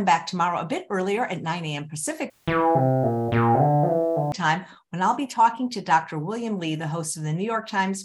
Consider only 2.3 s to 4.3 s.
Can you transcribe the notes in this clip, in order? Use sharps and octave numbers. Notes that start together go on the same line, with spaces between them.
E3
C3
A#2
A#2
C3
D3
F3
E3
D3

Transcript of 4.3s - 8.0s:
time when I'll be talking to Dr. William Li, the host of the New York Times